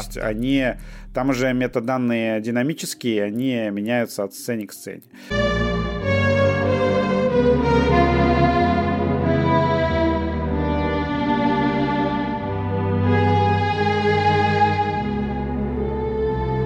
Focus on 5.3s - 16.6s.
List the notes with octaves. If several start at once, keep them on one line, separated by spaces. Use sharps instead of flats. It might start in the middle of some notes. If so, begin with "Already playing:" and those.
Already playing: A#1 A#2 F3 G#3 D5
G1 G2 D3 G3 A#3 C#5
C5
D2 C#3 F3 G#3 B3 B4
A#4
F4
F2 C#3 E3 G#3 B3
E4
D#2 D#3 G3 B3
D4
C#2 B2 G3 A#3
G2 E3 G3 B3
G#4
G2 D#3 G#3
C#2 B2 G#3
A4
C2 C3 F3